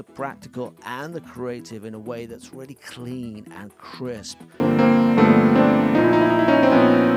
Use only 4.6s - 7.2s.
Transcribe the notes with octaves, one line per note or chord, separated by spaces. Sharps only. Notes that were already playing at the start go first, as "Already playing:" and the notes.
Already playing: G2 D3 F3 A#3 C4
A#3 C4
G2 D3 F3 A3 B3
C4 D4
A#2 F3 D#4
E4
D#4
E4
D#4
E4
C#4 D#4
C4
A#2 F3 B3 C#4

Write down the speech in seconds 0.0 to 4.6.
practical and the creative in a way that's really clean and crisp,